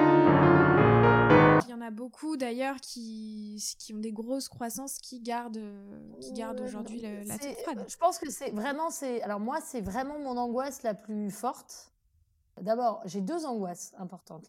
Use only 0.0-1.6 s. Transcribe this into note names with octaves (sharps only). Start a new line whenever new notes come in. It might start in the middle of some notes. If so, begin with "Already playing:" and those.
Already playing: D#2 D3 D4 D#4 F4
G#1 F#2 D3 D#4
F4
F4
F#4
A#1 A#2 G#4
A#4
G#1 G#2 D#3 B4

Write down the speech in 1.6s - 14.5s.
s'il y en a beaucoup d'ailleurs qui, qui ont des grosses croissances qui gardent, euh, qui gardent Ouais, aujourd'hui la tête froide. Je pense que c'est vraiment, c'est. Alors moi, c'est vraiment mon angoisse la plus forte. D'abord, j'ai deux angoisses importantes.